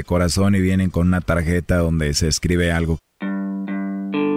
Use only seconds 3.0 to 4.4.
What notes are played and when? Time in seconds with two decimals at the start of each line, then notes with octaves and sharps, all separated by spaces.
3.22 G2
3.68 G2
4.14 D3